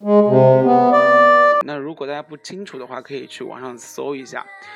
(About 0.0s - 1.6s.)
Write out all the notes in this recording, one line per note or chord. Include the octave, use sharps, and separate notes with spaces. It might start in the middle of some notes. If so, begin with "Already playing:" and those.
G#3
C3
B3
D5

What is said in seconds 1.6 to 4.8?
那如果大家不清楚的话，可以去网上搜一下。